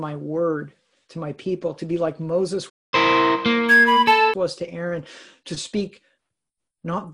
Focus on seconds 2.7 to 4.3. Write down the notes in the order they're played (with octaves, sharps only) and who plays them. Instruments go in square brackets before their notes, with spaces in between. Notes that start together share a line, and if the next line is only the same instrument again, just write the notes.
[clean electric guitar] E4 A#4 C5
A#3
[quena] G#6
B5
[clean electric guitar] A4 [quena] A5